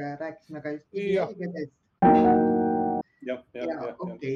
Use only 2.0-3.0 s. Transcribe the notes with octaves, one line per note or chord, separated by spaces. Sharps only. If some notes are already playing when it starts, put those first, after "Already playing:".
F#3 A#3 D#4 G5
F#5